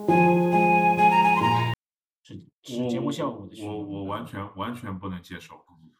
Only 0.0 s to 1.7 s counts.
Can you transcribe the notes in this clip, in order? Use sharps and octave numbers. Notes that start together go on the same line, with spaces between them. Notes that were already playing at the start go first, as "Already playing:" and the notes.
Already playing: G#3
F3 G#5
G#3 G#5
G#3 G#5
A#5
G#5
C6
A#2 A#5